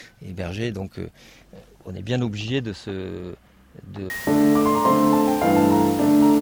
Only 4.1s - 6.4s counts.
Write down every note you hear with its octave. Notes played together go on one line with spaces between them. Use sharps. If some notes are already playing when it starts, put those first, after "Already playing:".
Already playing: A#6
D3 A3 D4
D6
C6
A#5
D3 A3 C4 C6
A5
G5
G2 E3 A3 F5
A5
A#5
D3 A3 D4
A#5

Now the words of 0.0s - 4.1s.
et berger, donc euh, on est bien obligé de,